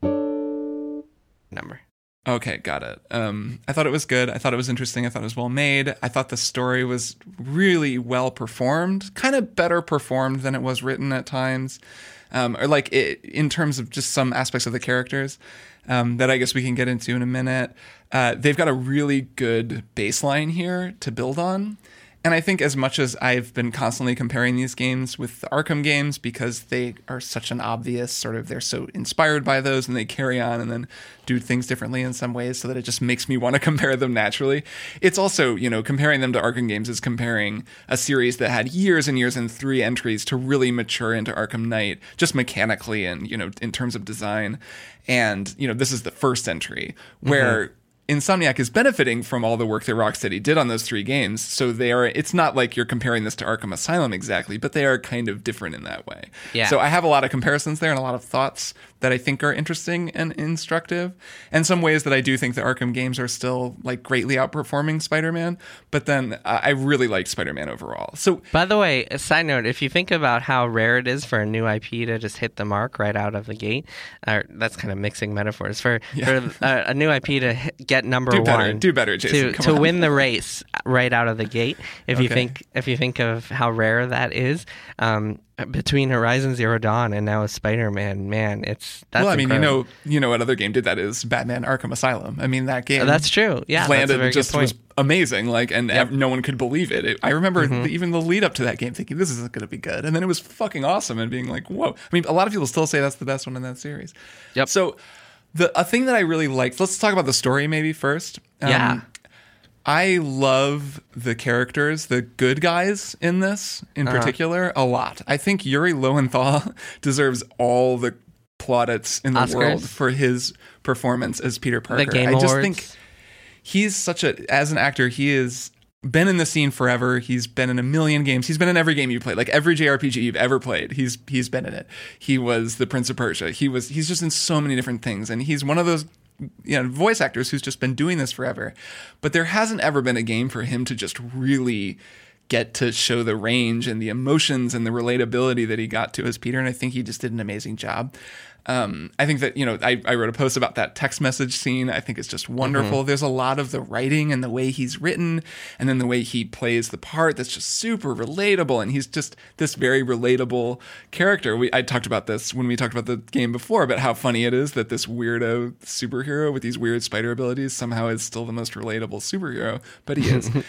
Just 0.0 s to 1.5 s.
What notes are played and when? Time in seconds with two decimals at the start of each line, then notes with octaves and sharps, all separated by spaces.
0.03 D4 A4 C#5 D5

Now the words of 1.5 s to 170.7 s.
number. Okay, got it. Um, I thought it was good. I thought it was interesting. I thought it was well made. I thought the story was really well performed, kind of better performed than it was written at times, um, or like it, in terms of just some aspects of the characters um, that I guess we can get into in a minute. Uh, they've got a really good baseline here to build on. And I think as much as I've been constantly comparing these games with the Arkham games because they are such an obvious sort of they're so inspired by those and they carry on and then do things differently in some ways so that it just makes me want to compare them naturally. It's also, you know, comparing them to Arkham games is comparing a series that had years and years and three entries to really mature into Arkham Knight just mechanically and, you know, in terms of design. And, you know, this is the first entry where mm-hmm. Insomniac is benefiting from all the work that Rocksteady did on those three games. So they are it's not like you're comparing this to Arkham Asylum exactly, but they are kind of different in that way. Yeah. So I have a lot of comparisons there and a lot of thoughts that I think are interesting and instructive. And some ways that I do think the Arkham games are still like greatly outperforming Spider-Man, but then uh, I really liked Spider-Man overall. So By the way, a side note: if you think about how rare it is for a new IP to just hit the mark right out of the gate, uh, that's kind of mixing metaphors. For Yeah. for uh, a new IP to hit, get number Do better, one, do better, Jason, to to win the race right out of the gate. If you think if you think of how rare that is, um, between Horizon Zero Dawn and now Spider Man, man, it's that's well, I mean, incredible. you know, you know what other game did that is Batman Arkham Asylum. I mean, that game. Oh, that's true. Yeah, landed just was amazing. Like, and ev- no one could believe it. It- I remember Mhm. the, even the lead up to that game, thinking this isn't going to be good, and then it was fucking awesome, and being like, whoa. I mean, a lot of people still say that's the best one in that series. Yep. So, the a thing that I really liked. Let's talk about the story maybe first. Um, Yeah. I love the characters, the good guys in this in Uh-huh. particular, a lot. I think Yuri Lowenthal deserves all the plaudits in the Oscars? world for his performance as Peter Parker. I just Awards? think he's such a as an actor, he has been in the scene forever. He's been in a million games. He's been in every game you played, like every JRPG you've ever played. He's he's been in it. He was the Prince of Persia. He was he's just in so many different things, and he's one of those you know voice actors who's just been doing this forever. But there hasn't ever been a game for him to just really get to show the range and the emotions and the relatability that he got to as Peter. And I think he just did an amazing job. Um, I think that, you know, I, I, wrote a post about that text message scene. I think it's just wonderful. Mm-hmm. There's a lot of the writing and the way he's written, and then the way he plays the part that's just super relatable. And he's just this very relatable character. We, I talked about this when we talked about the game before, about how funny it is that this weirdo superhero with these weird spider abilities somehow is still the most relatable superhero, but he is.